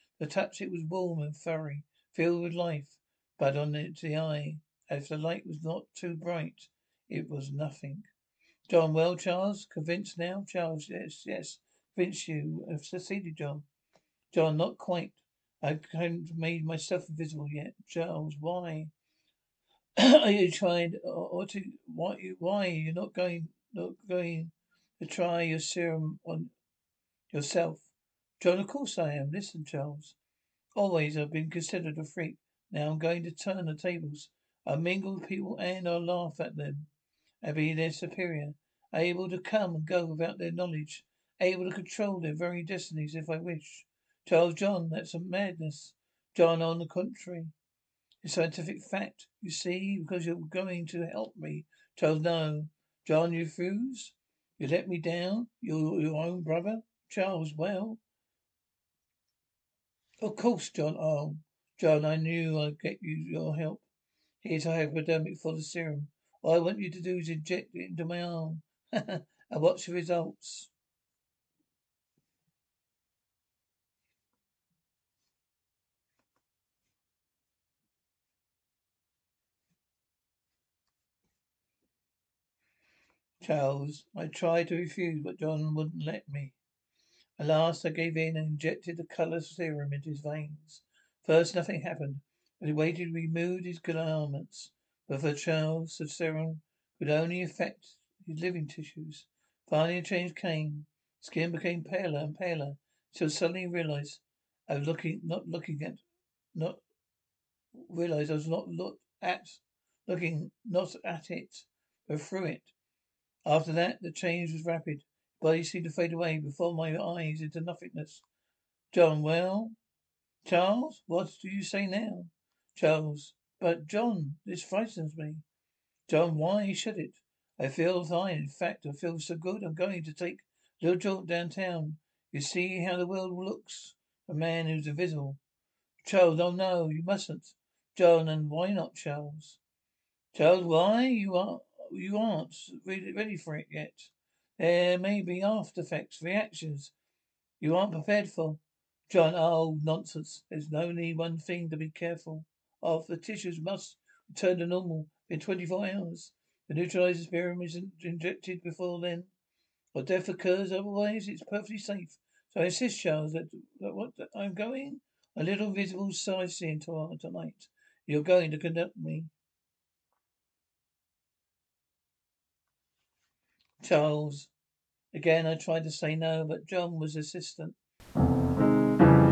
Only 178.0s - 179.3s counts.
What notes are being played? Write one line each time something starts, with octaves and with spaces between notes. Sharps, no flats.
F1 E2 C3
C3 D#3 G#3
F2 C#3 E3 G3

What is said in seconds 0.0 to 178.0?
The touch it was warm and furry, filled with life, but on it the eye, if the light was not too bright, it was nothing. John, well, Charles, convinced now? Charles, yes, yes, convinced you have succeeded, John. John, not quite. I haven't made myself invisible yet. Charles, why? Uh, are you trying, or to, why, why are not going, not going to try your serum on Yourself. John, of course I am. Listen, Charles. Always I've been considered a freak. Now I'm going to turn the tables. I'll mingle with people and I'll laugh at them. I'll be their superior. Able to come and go without their knowledge. Able to control their very destinies if I wish. Charles John, that's a madness. John, on the contrary. It's scientific fact. You see, because you're going to help me. Charles, no. John, you refuse? You let me down? You're your own brother? Charles, well. Of course, John. Oh, John, I knew I'd get you your help. Here's a hypodermic for the serum. All I want you to do is inject it into my arm. and watch the results. Charles, I tried to refuse, but John wouldn't let me. At last I gave in and injected the colour serum into his veins. First nothing happened. As he waited, we removed his garments. But for Charles, the serum could only affect his living tissues. Finally a change came. Skin became paler and paler. So suddenly realized I was looking not looking at not realized I was not look at looking not at it, but through it. After that the change was rapid body seemed to fade away before my eyes into nothingness. John, well? Charles, what do you say now? Charles. But John, this frightens me. John, why should it? I feel fine. In fact, I feel so good. I'm going to take a little jaunt downtown. You see how the world looks. A man who's invisible. Charles, oh no, you mustn't. John, and why not, Charles? Charles, why? You aren't you aren't ready, ready for it yet. There may be after effects, reactions you aren't prepared for. John, oh, nonsense. There's only one thing to be careful of. The tissues must return to normal in 24 hours. The neutralizer serum is injected before then, or death occurs. Otherwise, it's perfectly safe. So I insist, Charles, that, that what that I'm going a little visible sightseeing tour tonight. You're going to conduct me. Charles. Again, I tried to say no, but John was assistant.